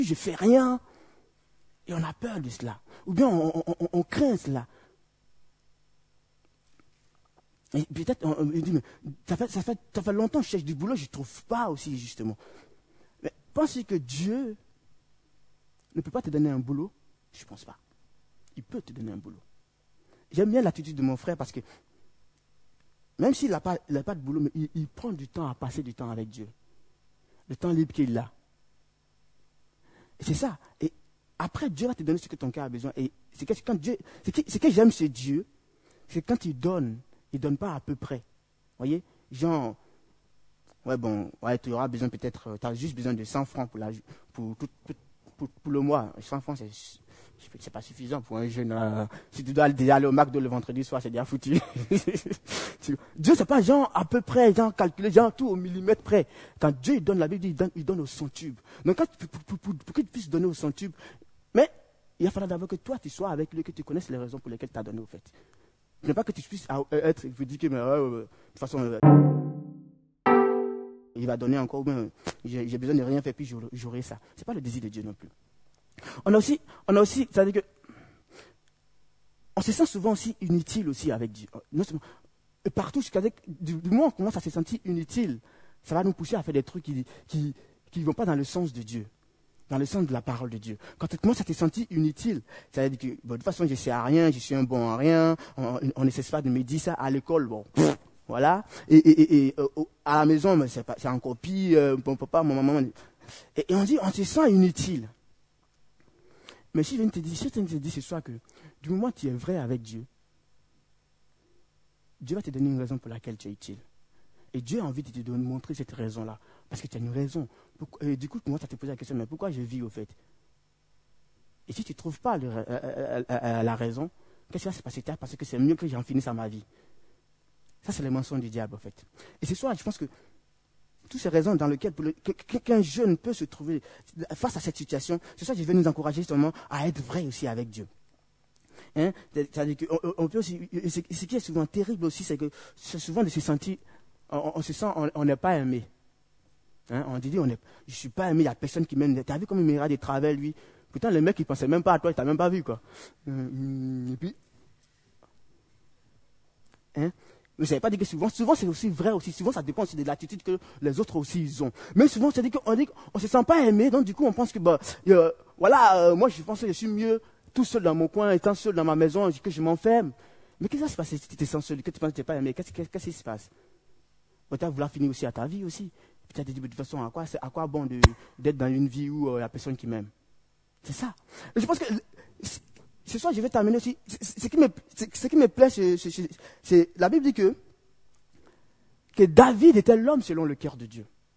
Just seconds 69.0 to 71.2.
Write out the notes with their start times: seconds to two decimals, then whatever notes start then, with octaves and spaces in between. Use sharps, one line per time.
69.03 D3 D#3 F#3 C4
70.26 B3 G4 A4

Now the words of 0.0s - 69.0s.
Je fais rien. Et on a peur de cela. Ou bien on, craint cela. Et peut-être, on, dit, mais ça fait, ça, longtemps que je cherche du boulot, je ne trouve pas aussi, justement. Mais pensez que Dieu ne peut pas te donner un boulot? Je ne pense pas. Il peut te donner un boulot. J'aime bien l'attitude de mon frère parce que même s'il n'a pas, de boulot, il, prend du temps à passer du temps avec Dieu. Le temps libre qu'il a. Et c'est ça. Après, Dieu va te donner ce que ton cœur a besoin. Et que, quand Dieu, ce que j'aime chez Dieu, c'est quand il donne, il ne donne pas à peu près. Vous voyez? Genre, ouais, bon, ouais, tu auras besoin peut-être, euh, tu as juste besoin de 100 francs pour, la, pour, pour, le mois. 100 francs, c'est c'est pas suffisant pour un jeune. Euh, si tu dois déjà aller au McDo le vendredi soir, c'est déjà foutu. Dieu, c'est pas genre à peu près, genre calculé, genre tout au millimètre près. Quand Dieu donne la Bible, il donne, il donne au centube. Donc pour, pour, pour, pour qu'il puisse donner au centube, mais il falloir d'abord que toi tu sois avec lui, que tu connaisses les raisons pour lesquelles tu as donné au fait. Ne pas que tu puisses euh, être, je dis que mais, de toute façon, euh,